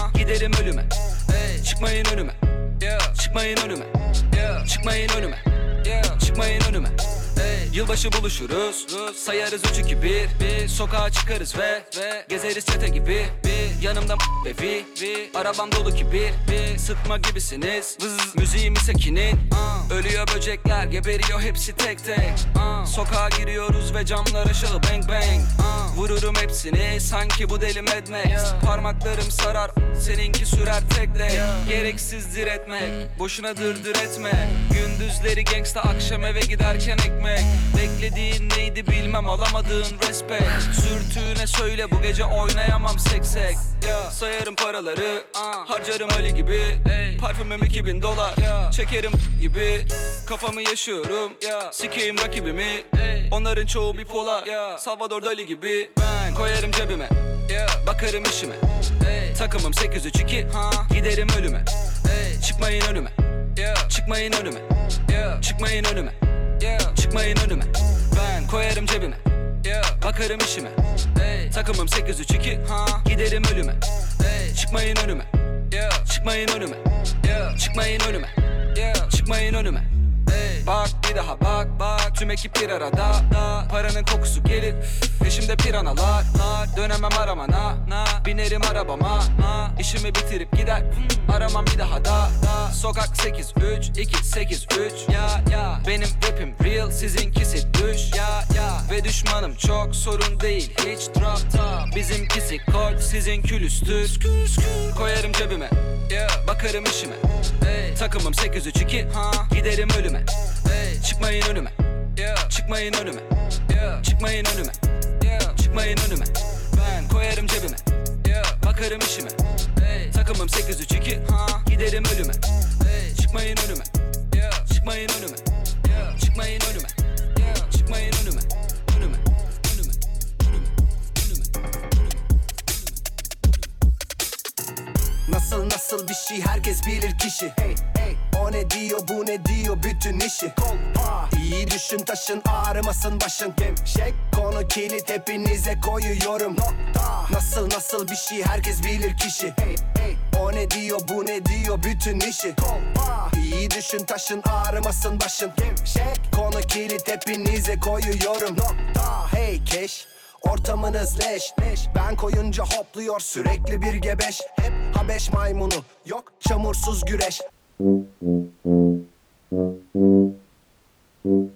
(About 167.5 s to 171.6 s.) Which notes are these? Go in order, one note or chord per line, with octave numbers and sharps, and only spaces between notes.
G2
F2
F2
F#2
G2
G2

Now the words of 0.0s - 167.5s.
Giderim ölüme hey. Çıkmayın önüme yeah. Çıkmayın önüme yeah. Çıkmayın önüme yeah. Çıkmayın önüme Yılbaşı buluşuruz. Sayarız 3 2 1 bir. Sokağa çıkarız ve, Gezeriz çete gibi. Yanımda ve vi, Arabam dolu ki bir, Sıkma gibisiniz. Vız, Müziğimi sekinin Ölüyor böcekler geberiyor hepsi tek tek. Sokağa giriyoruz ve camlar aşağı bang bang. Vururum hepsini sanki bu deli Mad Parmaklarım sarar seninki sürer tekle Gereksiz diretmek boşuna dırdır etme. Gündüzleri gangsta akşam eve giderken ekmek Beklediğin neydi bilmem alamadığın respect. Sürtüğüne söyle bu gece oynayamam seksek Sayarım paraları harcarım Ali gibi. Parfümüm 2000 dolar çekerim gibi. Kafamı yaşıyorum sikeyim rakibimi. Onların çoğu bipolar Salvador Dali gibi. Ben. Koyarım cebime Bakarım işime. Takımım 832 Giderim ölüme. Çıkmayın önüme Çıkmayın önüme. Çıkmayın önüme Çıkmayın önüme. Ben koyarım cebime. Bakarım işime. Takımım 832 Giderim ölüme. Çıkmayın önüme. Çıkmayın önüme. Çıkmayın önüme. Çıkmayın önüme Bak bir daha bak bak. Tüm ekip bir arada da. Paranın kokusu gelir. Peşimde piranalar lar. Dönemem aramana na. Binerim arabama na. İşimi bitirip gider. Aramam bir daha da, da. Sokak 8 3 2 8 3 Ya ya. Benim rapim real sizinkisi düş. Ya ya. Ve düşmanım çok sorun değil. Hiç drop top. Bizimkisi kort sizin külüstür. Koyarım cebime Bakarım işime. Takımım 832 Giderim ölüme. Çıkmayın önüme. Çıkmayın önüme. Çıkmayın önüme. Çıkmayın önüme. Ben koyarım cebime. Bakarım işime. Takımım 832 Giderim ölüme. Çıkmayın önüme. Çıkmayın önüme. Çıkmayın önüme. Çıkmayın önüme Önüme Nasıl nasıl bir şey herkes bilir kişi. Hey, hey. O ne diyor bu ne diyor bütün işi. Kolpa İyi düşün taşın ağrımasın başın Gevşek. Konu kilit hepinize koyuyorum. Nokta! Nasıl nasıl bir şey herkes bilir kişi. Hey, hey. O ne diyor bu ne diyor bütün işi. Kolpa İyi düşün taşın ağrımasın başın Gevşek. Konu kilit hepinize koyuyorum. Nokta! Hey keş Ortamınız leş, leş Ben koyunca hopluyor sürekli bir gebeş. Hep Habeş maymunu Yok çamursuz güreş.